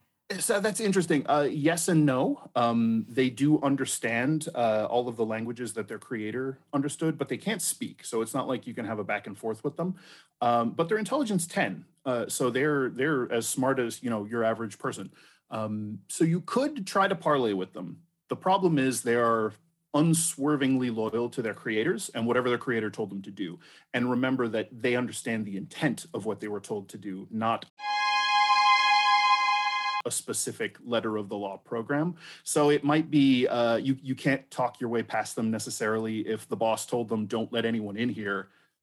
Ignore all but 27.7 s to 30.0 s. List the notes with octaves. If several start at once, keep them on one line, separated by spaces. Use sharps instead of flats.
G#5 C6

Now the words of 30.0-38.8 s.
a specific letter of the law program. So it might be uh, you you can't talk your way past them necessarily. If the boss told them don't let anyone in here,